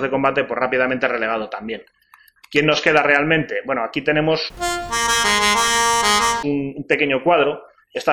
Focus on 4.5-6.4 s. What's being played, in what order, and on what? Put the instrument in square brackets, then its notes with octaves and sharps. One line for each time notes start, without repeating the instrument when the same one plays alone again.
[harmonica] F4
A#3
A#3
G#3
G#3
A#3
G#3
A#3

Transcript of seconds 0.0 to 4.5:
de combate, pues rápidamente relegado también. ¿Quién nos queda realmente? Bueno, aquí tenemos